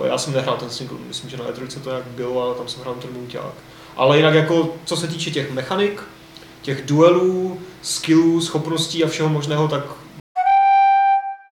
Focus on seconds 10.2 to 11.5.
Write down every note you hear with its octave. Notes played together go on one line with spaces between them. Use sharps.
F#5
G5